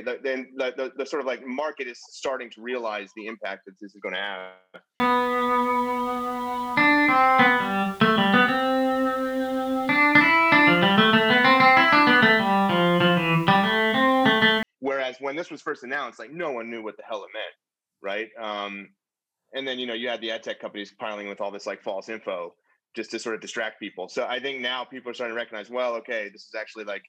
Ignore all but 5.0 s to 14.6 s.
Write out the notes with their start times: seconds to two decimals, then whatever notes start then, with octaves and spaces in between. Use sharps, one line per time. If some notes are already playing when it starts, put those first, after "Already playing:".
Already playing: B3
6.77 D4
7.08 C4
7.39 B3
7.60 G3
8.01 A3
8.18 G3
8.34 B3
8.48 C4
9.89 D4
10.15 D4
10.21 E4
10.52 D4
10.67 F3
10.83 G3
10.98 A3
11.13 A3
11.30 B3
11.45 C4
11.60 C4
11.77 E4
11.92 D4
12.07 B3
12.22 A3
12.39 G3
12.69 F3
13.00 F3
13.17 E3
13.48 G3
13.64 A3
13.94 C4
14.26 A3
14.42 A3